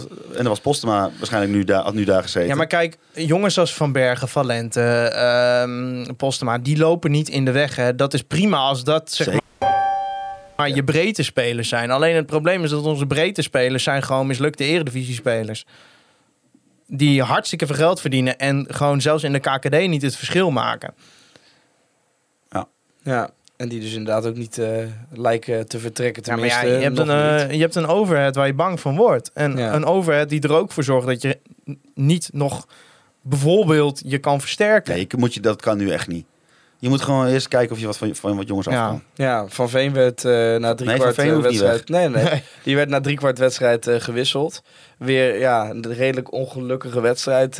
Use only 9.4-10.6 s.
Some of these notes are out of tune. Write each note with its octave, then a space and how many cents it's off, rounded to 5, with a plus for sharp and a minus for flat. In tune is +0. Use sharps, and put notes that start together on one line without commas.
D5 -45 G5 +0